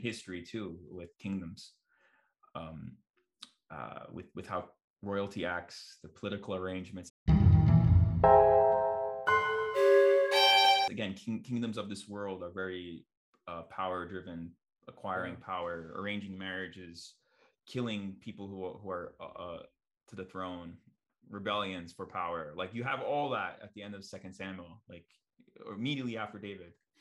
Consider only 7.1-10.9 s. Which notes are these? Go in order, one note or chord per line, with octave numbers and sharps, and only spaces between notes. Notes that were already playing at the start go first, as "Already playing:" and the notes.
C#2 D#3 F3 G3
F2 G#2 B2
D#3
A#2 E3 A#3
A1 F2
G#4 C5 E5 G5 G#5 A#5
A4 C6 F#6
G4 C#5
G5 A5